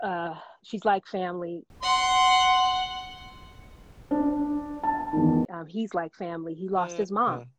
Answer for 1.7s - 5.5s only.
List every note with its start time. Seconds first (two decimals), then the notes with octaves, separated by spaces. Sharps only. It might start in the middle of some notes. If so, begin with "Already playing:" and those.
1.83 F#5 C6
4.11 D4
4.83 A5
5.13 E2 D#3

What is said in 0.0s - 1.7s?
Uh, she's like family.